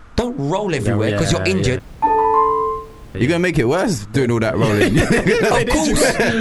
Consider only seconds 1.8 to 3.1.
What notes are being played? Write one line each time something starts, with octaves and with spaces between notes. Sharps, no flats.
D4 A4 A5
B5
C6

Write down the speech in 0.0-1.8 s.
Don't roll everywhere because yeah, you're injured.